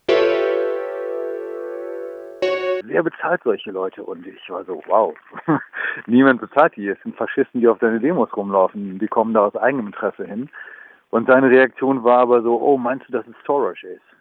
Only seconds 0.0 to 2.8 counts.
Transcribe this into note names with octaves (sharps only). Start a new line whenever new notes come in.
F4 G4 A4 B4 C#5 E5
F#4 C#5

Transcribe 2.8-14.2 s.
Wer bezahlt solche Leute? Und ich war so, wow, niemand bezahlt die. Es sind Faschisten, die auf deine Demos rumlaufen. Die kommen da aus eigenem Interesse hin. Und seine Reaktion war aber so, oh, meinst du, dass es Soros ist?